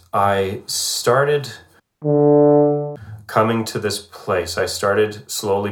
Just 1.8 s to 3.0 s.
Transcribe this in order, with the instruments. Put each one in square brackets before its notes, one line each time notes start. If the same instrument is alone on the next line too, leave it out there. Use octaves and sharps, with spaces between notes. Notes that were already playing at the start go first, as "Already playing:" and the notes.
[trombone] D3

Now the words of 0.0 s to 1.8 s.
I started